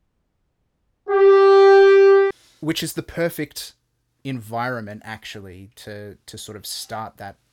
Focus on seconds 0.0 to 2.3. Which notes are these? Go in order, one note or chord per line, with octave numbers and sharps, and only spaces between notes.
G4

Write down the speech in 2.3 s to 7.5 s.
which is the perfect environment actually to to sort of start that